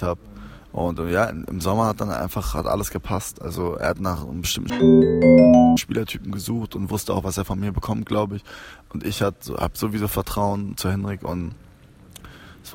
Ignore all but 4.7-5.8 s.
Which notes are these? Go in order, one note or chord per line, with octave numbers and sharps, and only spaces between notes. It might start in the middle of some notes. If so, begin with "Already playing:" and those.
Already playing: B2 B3
E2 G4
E2 A4
E2 C5
D#5
E2
F#5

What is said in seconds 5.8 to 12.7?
Spielertypen gesucht und wusste auch, was er von mir bekommt, glaube ich. Und ich habe sowieso Vertrauen zu Henrik und es